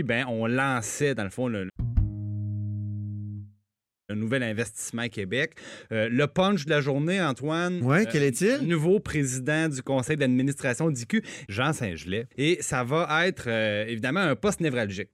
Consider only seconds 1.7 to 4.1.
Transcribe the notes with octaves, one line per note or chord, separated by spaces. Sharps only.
A#2
G#2